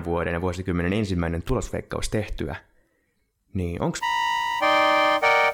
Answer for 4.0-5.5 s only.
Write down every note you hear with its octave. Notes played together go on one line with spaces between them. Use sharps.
A#5 B5
D#4 D5 G5 C6
A#4 D5 D#5 F#5 G5